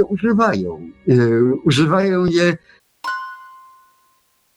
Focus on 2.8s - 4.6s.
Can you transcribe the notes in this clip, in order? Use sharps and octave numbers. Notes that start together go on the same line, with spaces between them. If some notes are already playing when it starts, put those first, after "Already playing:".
C6 F#6